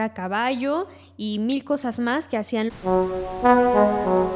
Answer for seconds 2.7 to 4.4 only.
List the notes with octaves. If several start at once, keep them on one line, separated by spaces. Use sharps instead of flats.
F#3
B3
G#3
F#3